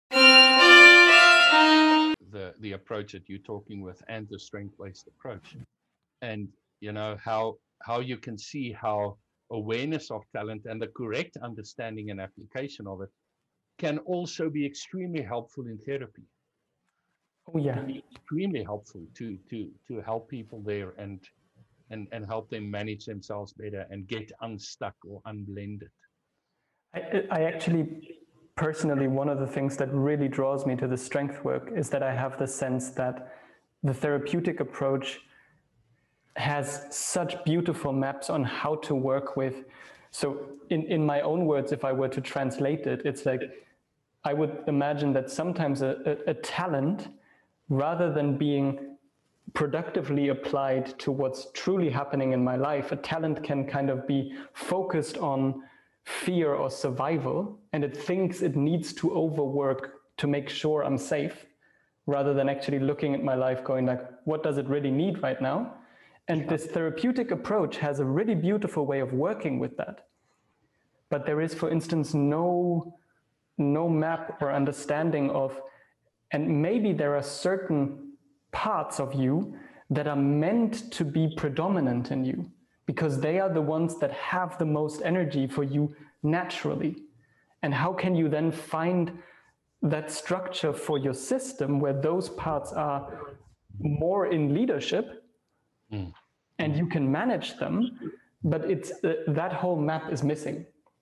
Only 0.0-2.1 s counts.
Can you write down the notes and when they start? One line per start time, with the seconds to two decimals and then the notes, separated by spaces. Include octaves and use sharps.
0.12 C4 F6
0.58 F4 D5
1.08 E5 F5
1.49 D#4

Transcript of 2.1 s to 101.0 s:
the the approach that you're talking with and the strength-based approach, and you know how how you can see how awareness of talent and the correct understanding and application of it can also be extremely helpful in therapy. Oh yeah, extremely helpful to to to help people there and and and help them manage themselves better and get unstuck or unblended. I, I actually personally one of the things that really draws me to the strength work is that I have the sense that the therapeutic approach has such beautiful maps on how to work with so in, in my own words if i were to translate it it's like I would imagine that sometimes a, a, a talent, rather than being productively applied to what's truly happening in my life, a talent can kind of be focused on fear or survival and it thinks it needs to overwork to make sure I'm safe rather than actually looking at my life going like what does it really need right now? And this therapeutic approach has a really beautiful way of working with that. But there is for instance no no map or understanding of and maybe there are certain parts of you that are meant to be predominant in you because they are the ones that have the most energy for you naturally. And how can you then find that structure for your system where those parts are more in leadership mm. and you can manage them, but it's uh, that whole map is missing.